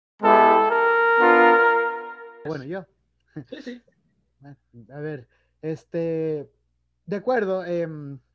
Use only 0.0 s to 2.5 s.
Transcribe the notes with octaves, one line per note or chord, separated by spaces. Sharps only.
G#3 B3 E4 G4 A4
A#4
B3 D4 F4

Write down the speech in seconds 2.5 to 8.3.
Ah, bueno, yo. Sí, sí. A ver, este, de acuerdo.